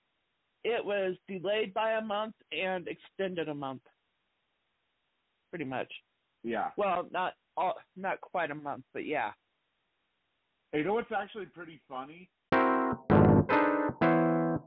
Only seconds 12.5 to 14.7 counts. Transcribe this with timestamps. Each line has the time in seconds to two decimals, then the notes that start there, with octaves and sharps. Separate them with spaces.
12.52 C4 E4 F#4 A#4 C5
13.10 G#1 F2 B2 D3 F3
13.49 D4 D#4 G#4 A4 B4 C5
14.01 E3 B3 E4 C5 C#5